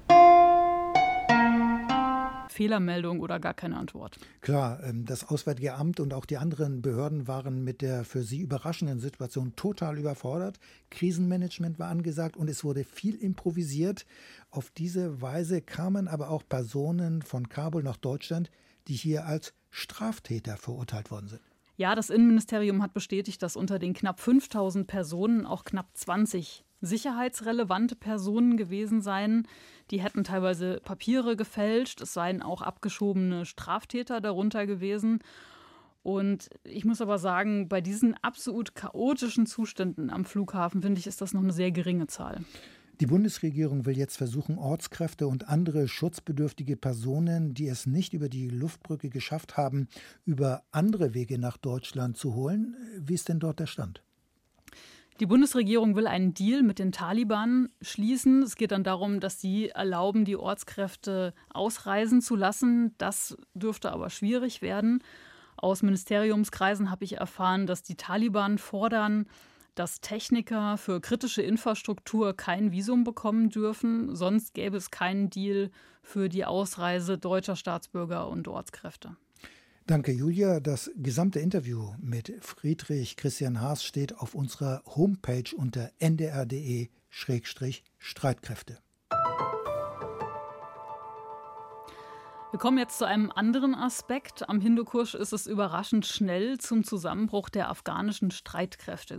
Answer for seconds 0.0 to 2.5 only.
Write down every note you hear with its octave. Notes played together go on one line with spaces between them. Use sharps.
F4
F#5
A#3
C4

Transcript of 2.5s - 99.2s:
Fehlermeldung oder gar keine Antwort. Klar, ähm, das Auswärtige Amt und auch die anderen Behörden waren mit der für sie überraschenden Situation total überfordert. Krisenmanagement war angesagt und es wurde viel improvisiert. Auf diese Weise kamen aber auch Personen von Kabul nach Deutschland, die hier als Straftäter verurteilt worden sind. Ja, das Innenministerium hat bestätigt, dass unter den knapp 5000 Personen auch knapp 20 sicherheitsrelevante Personen gewesen seien. Die hätten teilweise Papiere gefälscht, es seien auch abgeschobene Straftäter darunter gewesen. Und ich muss aber sagen, bei diesen absolut chaotischen Zuständen am Flughafen, finde ich, ist das noch eine sehr geringe Zahl. Die Bundesregierung will jetzt versuchen, Ortskräfte und andere schutzbedürftige Personen, die es nicht über die Luftbrücke geschafft haben, über andere Wege nach Deutschland zu holen. Wie ist denn dort der Stand? Die Bundesregierung will einen Deal mit den Taliban schließen. Es geht dann darum, dass sie erlauben, die Ortskräfte ausreisen zu lassen. Das dürfte aber schwierig werden. Aus Ministeriumskreisen habe ich erfahren, dass die Taliban fordern, dass Techniker für kritische Infrastruktur kein Visum bekommen dürfen. Sonst gäbe es keinen Deal für die Ausreise deutscher Staatsbürger und Ortskräfte. Danke, Julia. Das gesamte Interview mit Friedrich Christian Haas steht auf unserer Homepage unter ndr.de-streitkräfte. Wir kommen jetzt zu einem anderen Aspekt. Am Hindukusch ist es überraschend schnell zum Zusammenbruch der afghanischen Streitkräfte